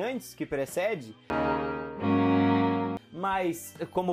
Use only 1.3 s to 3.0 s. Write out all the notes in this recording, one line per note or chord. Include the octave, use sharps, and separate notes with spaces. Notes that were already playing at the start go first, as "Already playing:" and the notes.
Already playing: D#2 C#3 A#3 D#4
G#2 F#3 A#3 C#4